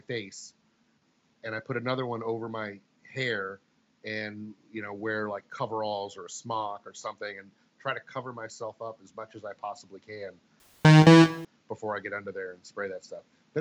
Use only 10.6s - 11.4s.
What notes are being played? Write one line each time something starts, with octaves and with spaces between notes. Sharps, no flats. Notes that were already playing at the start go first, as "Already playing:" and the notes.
D#3
E3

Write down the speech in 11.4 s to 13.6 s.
before I get under there and spray that stuff. But